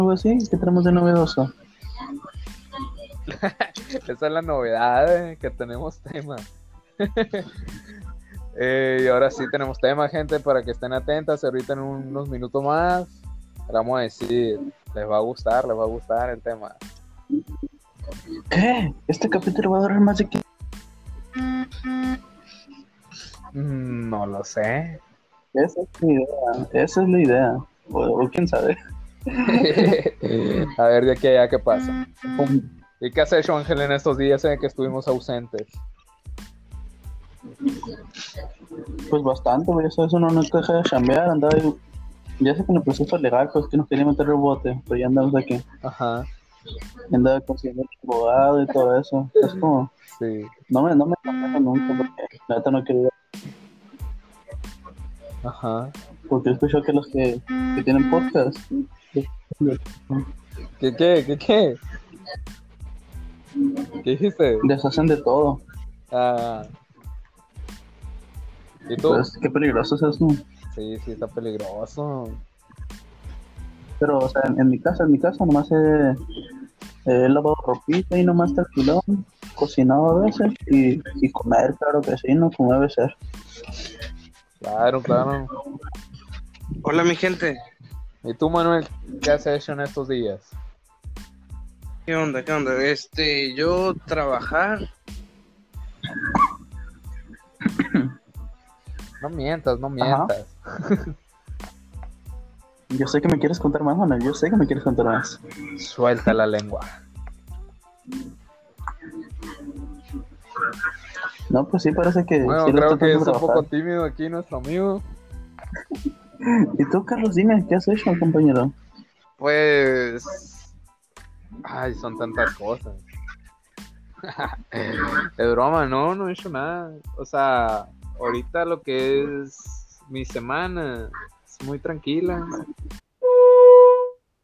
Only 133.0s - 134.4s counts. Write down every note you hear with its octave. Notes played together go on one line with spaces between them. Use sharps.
B4